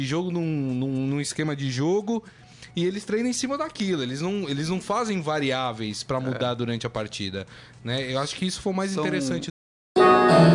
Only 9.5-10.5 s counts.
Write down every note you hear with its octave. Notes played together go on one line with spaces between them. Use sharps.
B3 F#4 G#4 D#5
D3 E3 F3